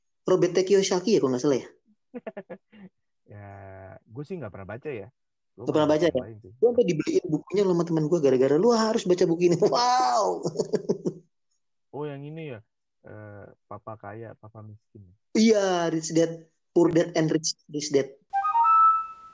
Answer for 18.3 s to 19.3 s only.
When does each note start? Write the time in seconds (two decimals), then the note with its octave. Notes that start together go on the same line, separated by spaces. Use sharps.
18.33 G5
18.43 D#6
18.53 A#5
18.63 E6